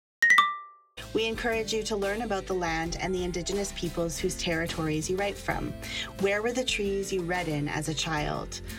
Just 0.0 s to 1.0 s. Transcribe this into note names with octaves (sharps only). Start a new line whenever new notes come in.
A#6
B6
D6